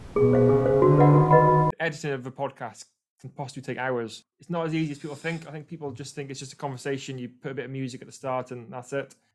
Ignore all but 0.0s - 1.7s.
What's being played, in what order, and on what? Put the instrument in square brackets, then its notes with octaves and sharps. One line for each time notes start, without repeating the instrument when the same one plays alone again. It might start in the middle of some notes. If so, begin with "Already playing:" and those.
[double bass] B2 [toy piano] G#4
[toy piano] C5 F5
[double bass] C#3 [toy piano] G#4
[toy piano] C5 F5
[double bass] D3 [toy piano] F#4
[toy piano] B4 D#5 F#5 B5
[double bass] D#3 [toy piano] F#4
[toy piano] B4 D#5 F#5 B5
F#4